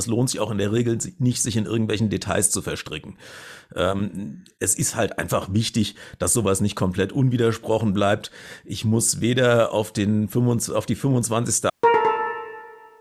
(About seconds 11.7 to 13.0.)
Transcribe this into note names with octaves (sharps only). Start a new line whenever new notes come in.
A#4
A4
A4